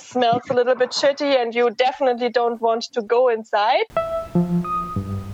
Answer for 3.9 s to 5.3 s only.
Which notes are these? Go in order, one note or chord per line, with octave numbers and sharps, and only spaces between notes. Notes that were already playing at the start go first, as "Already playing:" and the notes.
E5
F3
D#6
G2